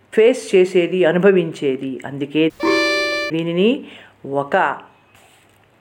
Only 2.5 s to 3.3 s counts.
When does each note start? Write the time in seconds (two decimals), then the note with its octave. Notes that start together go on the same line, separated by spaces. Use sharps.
2.63 E4 F#4 G4 D5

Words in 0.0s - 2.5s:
ఫేస్ చేసేది అనుభవించేది. అందుకే